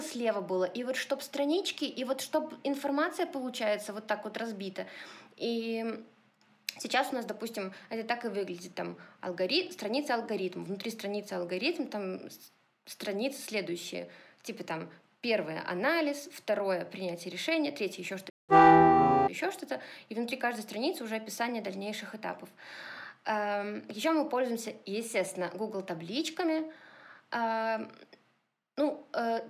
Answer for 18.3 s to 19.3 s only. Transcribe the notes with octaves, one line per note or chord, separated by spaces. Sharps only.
E3 G4
E2
C#3